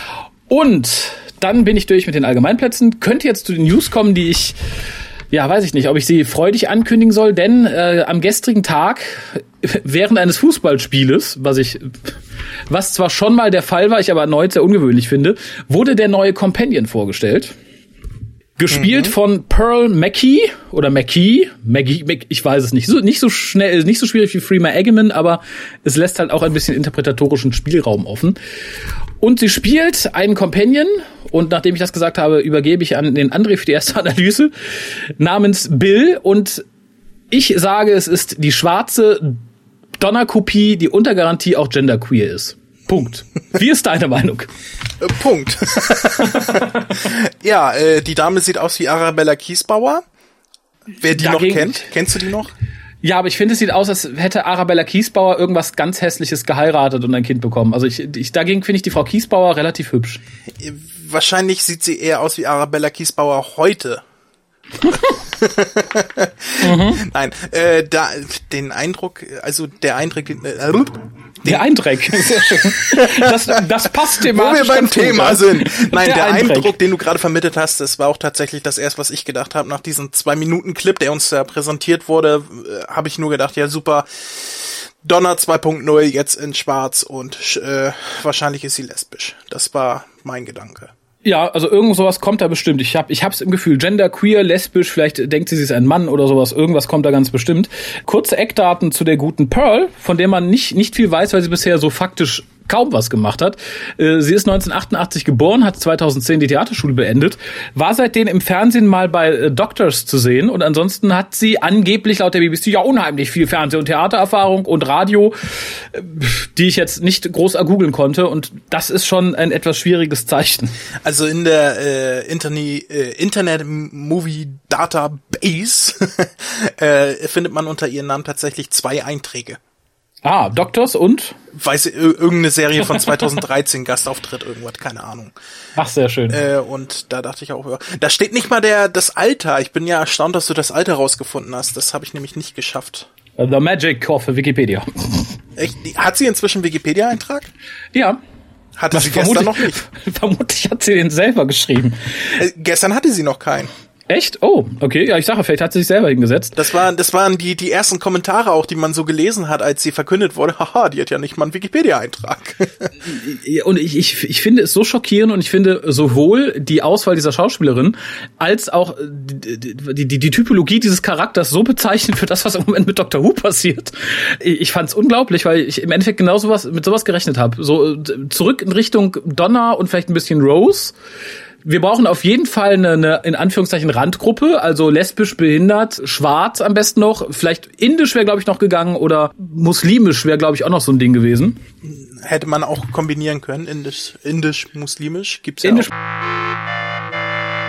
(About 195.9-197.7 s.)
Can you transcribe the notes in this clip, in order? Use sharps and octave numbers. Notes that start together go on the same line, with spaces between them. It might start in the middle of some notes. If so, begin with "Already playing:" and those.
Already playing: A2 E3
F4 A4
D5 F5
A2 E3 D5 F5